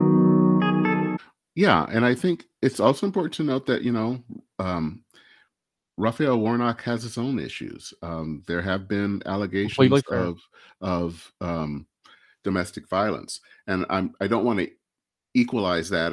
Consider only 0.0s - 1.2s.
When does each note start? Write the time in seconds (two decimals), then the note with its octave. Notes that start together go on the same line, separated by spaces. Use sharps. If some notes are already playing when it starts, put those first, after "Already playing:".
Already playing: D#3 F#3 B3
0.62 G#4
0.85 A4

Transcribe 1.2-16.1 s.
Yeah, and I think it's also important to note that you know um, Raphael Warnock has his own issues. Um, there have been allegations fair. of of um, domestic violence, and I'm I don't want to equalize that.